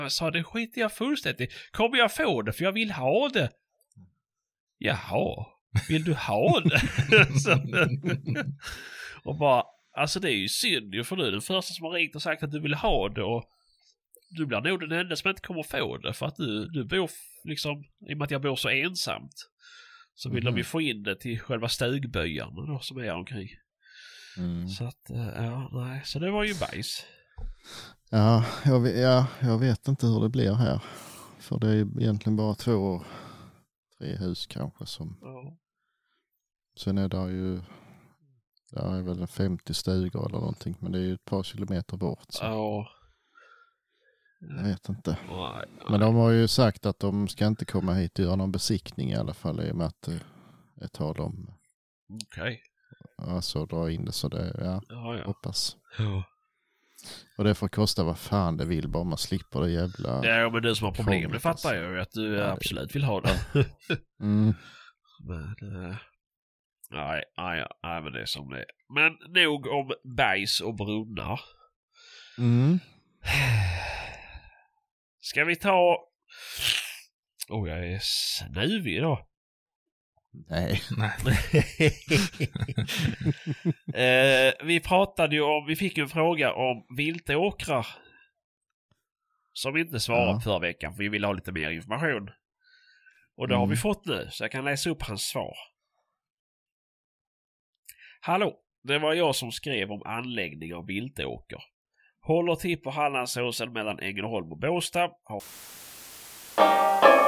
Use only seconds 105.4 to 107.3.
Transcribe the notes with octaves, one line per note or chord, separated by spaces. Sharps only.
G3 C#4 D#4 G4
C4 C#4 E4 C#5 D5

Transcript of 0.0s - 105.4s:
jag sa, det skiter jag fullständigt. Kommer jag få det? För jag vill ha det. Jaha, vill du ha det? Och bara, alltså det är ju synd ju för du är den första som har ringt och sagt att du vill ha det och du blir nog den enda som inte kommer få det för att du, du bor liksom, i och med att jag bor så ensamt. Så vill de ju Mhm. få in det till själva stugbyarna då som är omkring. Mm. Så att, eh, ja, nej, så det var ju bajs. Ja, jag ja, jag vet inte hur det blir här. För det är egentligen bara två, tre hus kanske som... Ja. Sen är det ju... Det är väl en 50 stugor eller någonting. Men det är ju ett par kilometer bort. Så Ja. Jag vet inte. Men de har ju sagt att de ska inte komma hit och göra någon besiktning i alla fall. I och med att det är tal om Okej. alltså dra in det. Så det, ja, Ja, ja. hoppas. ja. Och det får kosta vad fan det vill bara man slipper det jävla... Ja, men du som har problem, det fattar alltså. jag ju att du Ja, absolut vill ha det. Mm. Men, eh, nej, nej, nej, men det är som det är. Men nog om bajs och brunnar. Mm. Ska vi ta... Oh, jag är snuvig idag. Nej. eh, vi pratade ju om, vi fick ju en fråga om viltåkrar. Som vi inte svarade Ja. förra veckan för vi ville ha lite mer information. Och det har Mm. vi fått nu, så jag kan läsa upp hans svar. Hallå! Det var jag som skrev om anläggning av viltåker. Håller till på Hallandsåsen mellan Ängelholm och Båstad. Har